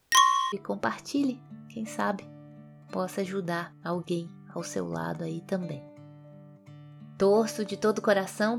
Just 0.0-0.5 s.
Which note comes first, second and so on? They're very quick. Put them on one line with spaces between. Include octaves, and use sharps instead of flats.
A#6 C6 C#6